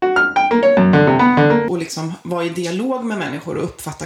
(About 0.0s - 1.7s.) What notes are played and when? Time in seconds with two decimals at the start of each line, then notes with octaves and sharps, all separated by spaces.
0.02 F#4
0.16 F6
0.36 G5
0.51 A#3
0.63 C#5
0.77 F#2
0.93 D3
1.07 C3
1.19 B3
1.37 D3
1.50 A#3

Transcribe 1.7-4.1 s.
och liksom vara i dialog med människor och uppfatta